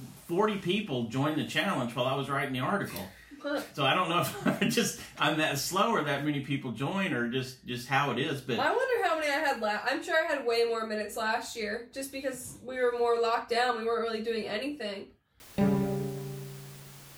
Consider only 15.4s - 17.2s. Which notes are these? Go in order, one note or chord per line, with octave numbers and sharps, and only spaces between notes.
C#3 G3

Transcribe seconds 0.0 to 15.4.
forty people joined the challenge while I was writing the article. So I don't know if I'm just I'm that slow or that many people join or just just how it is, but I wonder how many I had last. I'm sure I had way more minutes last year, just because we were more locked down. We weren't really doing anything.